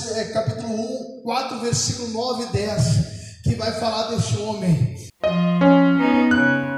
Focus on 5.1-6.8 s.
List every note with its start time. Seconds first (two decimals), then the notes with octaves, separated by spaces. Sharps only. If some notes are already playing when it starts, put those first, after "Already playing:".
5.24 F3 D#5
5.61 C#4
5.98 B3 D#4
6.31 C#3 F#6